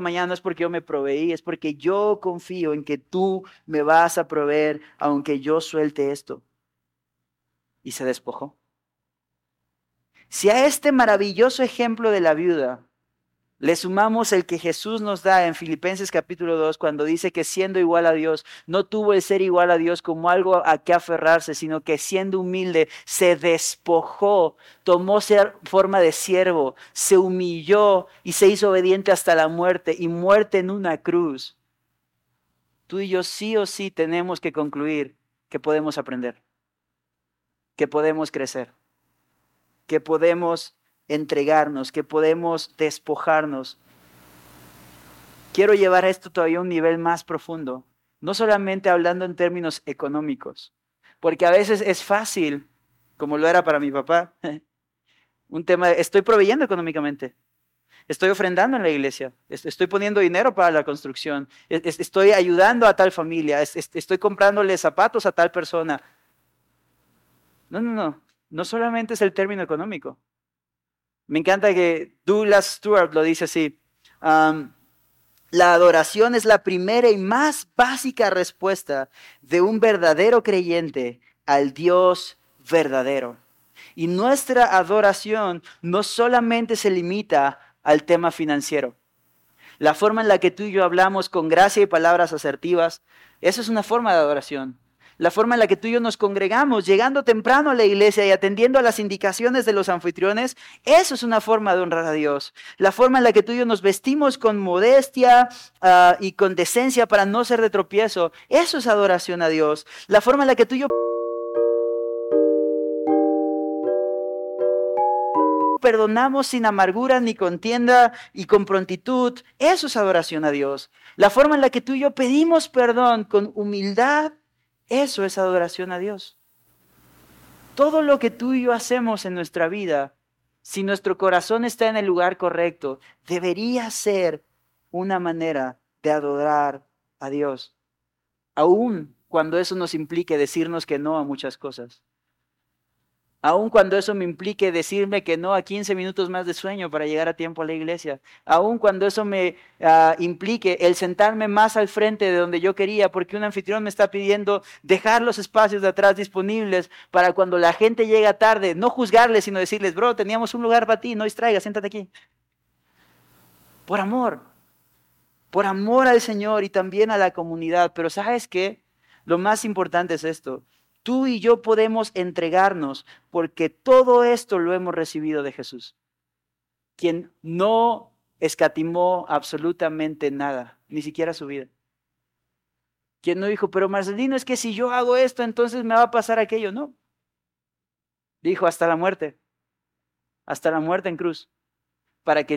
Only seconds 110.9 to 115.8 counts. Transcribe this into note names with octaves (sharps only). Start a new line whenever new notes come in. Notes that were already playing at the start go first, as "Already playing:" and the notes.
Already playing: F4 A#4 D5 C#6
F4 A#4 D5
D#4 G4 A#4 D5
D#4 G4 A#4 D5 G5
F#4 B4 D5
F#4 B4 D5
G#5
D#4 G4 A#4 C#5 B5
B5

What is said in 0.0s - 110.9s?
mañana, no es porque yo me proveí, es porque yo confío en que tú me vas a proveer, aunque yo suelte esto. Y se despojó. Si a este maravilloso ejemplo de la viuda le sumamos el que Jesús nos da en Filipenses capítulo 2 cuando dice que siendo igual a Dios, no tuvo el ser igual a Dios como algo a que aferrarse, sino que siendo humilde se despojó, tomó ser forma de siervo, se humilló y se hizo obediente hasta la muerte y muerte en una cruz. Tú y yo sí o sí tenemos que concluir que podemos aprender, que podemos crecer, que podemos entregarnos, que podemos despojarnos. Quiero llevar esto todavía a un nivel más profundo, no solamente hablando en términos económicos, porque a veces es fácil, como lo era para mi papá, un tema, de, estoy proveyendo económicamente, estoy ofrendando en la iglesia, estoy poniendo dinero para la construcción, estoy ayudando a tal familia, estoy comprándole zapatos a tal persona. No, no, no, no solamente es el término económico, me encanta que Douglas Stewart lo dice así. la adoración es la primera y más básica respuesta de un verdadero creyente al Dios verdadero. Y nuestra adoración no solamente se limita al tema financiero. La forma en la que tú y yo hablamos con gracia y palabras asertivas, eso es una forma de adoración la forma en la que tú y yo nos congregamos, llegando temprano a la iglesia y atendiendo a las indicaciones de los anfitriones, eso es una forma de honrar a Dios. La forma en la que tú y yo nos vestimos con modestia ah, y con decencia para no ser de tropiezo, eso es adoración a Dios. La forma en la que tú y yo